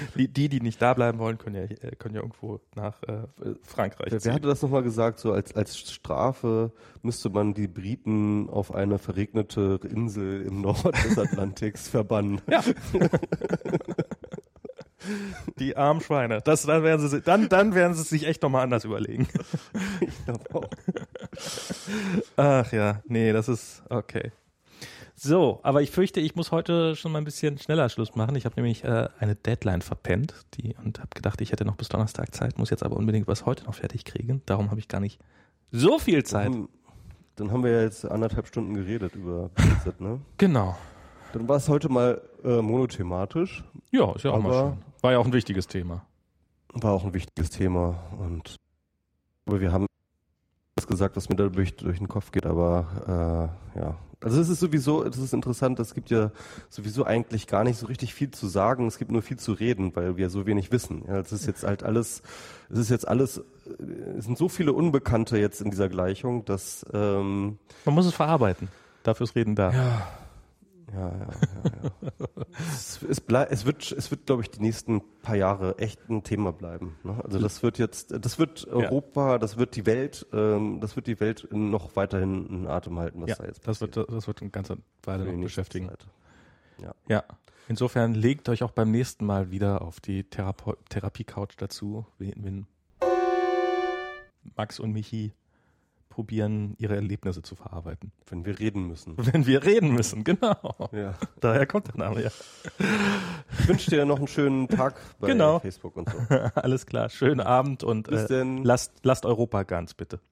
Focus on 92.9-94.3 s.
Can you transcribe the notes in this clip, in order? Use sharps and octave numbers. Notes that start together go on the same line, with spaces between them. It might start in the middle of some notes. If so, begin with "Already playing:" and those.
F4 F#4 C5 D5